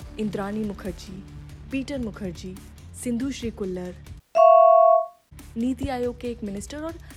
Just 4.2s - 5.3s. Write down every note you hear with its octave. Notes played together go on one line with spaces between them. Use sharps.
E5 F5 C#6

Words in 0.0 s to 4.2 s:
इंद्रानी मुखर्जी, पीटर मुखर्जी, सिंधु श्री कुल्लर,